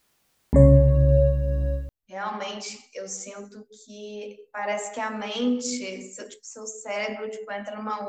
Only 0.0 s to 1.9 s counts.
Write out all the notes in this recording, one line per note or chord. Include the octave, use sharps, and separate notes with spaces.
C2 C#3 C#5